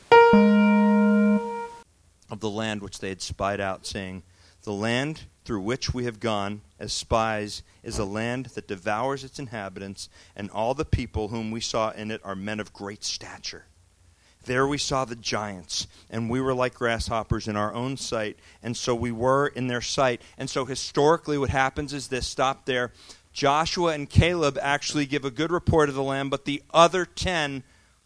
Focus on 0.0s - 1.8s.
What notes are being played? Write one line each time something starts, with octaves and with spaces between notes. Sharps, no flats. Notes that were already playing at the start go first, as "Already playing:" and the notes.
A#4
G#3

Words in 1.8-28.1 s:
of the land which they had spied out, saying, The land through which we have gone as spies is a land that devours its inhabitants, and all the people whom we saw in it are men of great stature. There we saw the giants, and we were like grasshoppers in our own sight, and so we were in their sight. And so historically, what happens is this stop there. Joshua and Caleb actually give a good report of the land, but the other ten